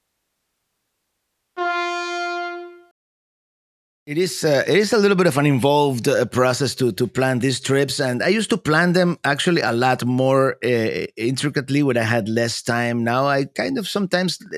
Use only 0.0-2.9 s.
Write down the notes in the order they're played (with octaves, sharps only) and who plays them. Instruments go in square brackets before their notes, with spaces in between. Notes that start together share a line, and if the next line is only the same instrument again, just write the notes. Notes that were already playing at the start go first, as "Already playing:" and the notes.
[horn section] F4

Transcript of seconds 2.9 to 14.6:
It is uh, it is a little bit of an involved uh, process to to plan these trips, and I used to plan them actually a lot more uh, intricately when I had less time. Now I kind of sometimes,